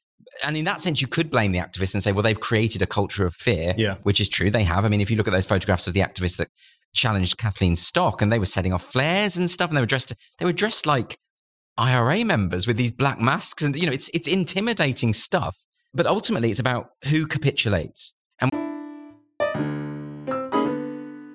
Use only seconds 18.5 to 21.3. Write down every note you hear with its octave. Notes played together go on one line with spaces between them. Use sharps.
D4 E4
D5 D#5
D2 D3
C4 E6
A#3 C#4 D#4 G#4 B5 D#6
D3 B3